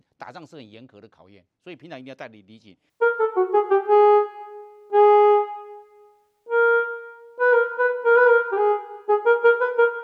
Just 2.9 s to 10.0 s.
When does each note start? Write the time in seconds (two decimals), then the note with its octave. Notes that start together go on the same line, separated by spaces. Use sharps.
3.02 A#4
3.19 A4
3.37 F#4
3.54 G#4
3.71 G4
3.88 G#4
4.93 G#4
6.49 A#4
7.40 B4
7.53 A#4
7.79 B4
8.05 A#4
8.17 B4
8.29 A#4
8.52 G4
8.57 G#4
9.09 G#4
9.26 A#4
9.44 A#4
9.61 B4
9.78 A#4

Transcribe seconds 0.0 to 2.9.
打仗是很严格的考验，所以平常一定要带着敌情。